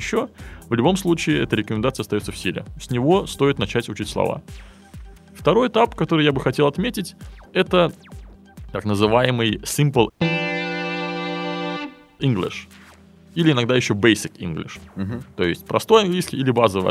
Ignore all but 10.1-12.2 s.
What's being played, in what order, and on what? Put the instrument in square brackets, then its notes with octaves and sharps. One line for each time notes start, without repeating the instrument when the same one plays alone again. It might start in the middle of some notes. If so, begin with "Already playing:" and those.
[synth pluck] E3 [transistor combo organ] F3 B4 G5 [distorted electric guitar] D4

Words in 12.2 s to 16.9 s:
English, или иногда еще Basic English. Мгм. То есть простой английский или базовый